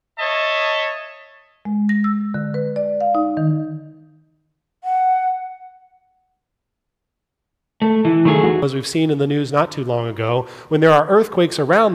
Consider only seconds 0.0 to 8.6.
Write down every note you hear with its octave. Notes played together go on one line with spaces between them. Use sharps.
C#5 D#5 E5 A5
G#3
A#6
E6
D3
B4
D5
F5
D#4
D#3
F#5
A3
E3
D#3 F#3 A3 G#4
E2 F#4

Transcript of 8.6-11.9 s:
as we've seen in the news not too long ago, when there are earthquakes around